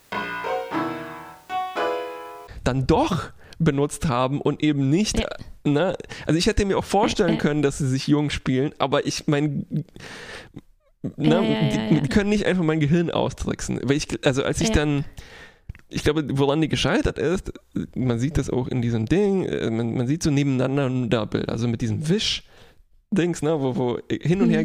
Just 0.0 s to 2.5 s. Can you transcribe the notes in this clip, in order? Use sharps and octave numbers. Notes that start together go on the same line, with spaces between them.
A#1
A#4 C5 F#5
E2 B2 D#3 E3 E4
F#4
E4 F4 G#4 B4 D5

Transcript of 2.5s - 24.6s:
dann doch benutzt haben und eben nicht, Ja. ne? also ich hätte mir auch vorstellen können, dass sie sich jung spielen, aber ich meine, ne, Ja, ja, die, die können nicht einfach mein Gehirn austricksen. Weil ich, also als ich dann, ich glaube, woran die gescheitert ist, man sieht das auch in diesem Ding, äh, man, man sieht so nebeneinander Bilder, also mit diesem Wisch. Dings, ne, wo, wo hin und her Mhm.